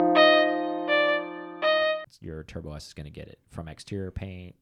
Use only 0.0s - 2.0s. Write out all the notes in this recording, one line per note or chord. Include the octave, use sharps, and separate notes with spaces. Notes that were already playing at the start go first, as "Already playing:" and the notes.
Already playing: F3 D#4
D#5
D5
D#5